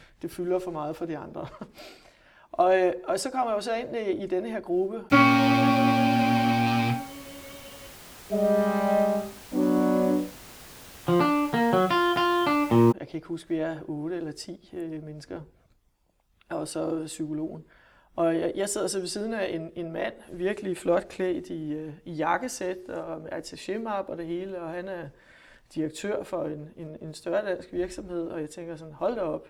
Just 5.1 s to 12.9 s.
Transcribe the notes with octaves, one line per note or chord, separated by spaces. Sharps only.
A#2 C#4 G5 F6
G3 G#3 D#5
F#3 B3 D4
F3
D4
A#3
F#3
F4
F4
D4
A#2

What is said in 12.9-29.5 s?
Jeg kan ikke huske, vi er 8 eller 10 øh, mennesker. Og så psykologen. Og jeg, jeg sidder så ved siden af en, en mand, virkelig flot klædt i, øh, i jakkesæt og med attaché og det hele, og han er direktør for en, en, en større dansk virksomhed, og jeg tænker sådan, hold da op,